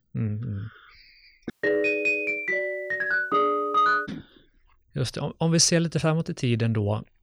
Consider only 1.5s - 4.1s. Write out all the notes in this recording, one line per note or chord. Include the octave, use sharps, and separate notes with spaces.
D#4 G#4 B4 D5 A#6
D#7
D#7
D7
F#4 D5 B6
A#6
G#6
F#6
D4 G#4 D5 D#6
D#6
F#6